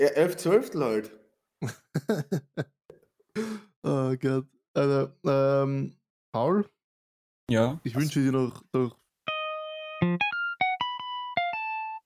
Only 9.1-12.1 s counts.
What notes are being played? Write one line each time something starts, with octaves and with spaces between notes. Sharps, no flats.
D#5
F3
G#5
F6
F#5
B5
B5
F5
A5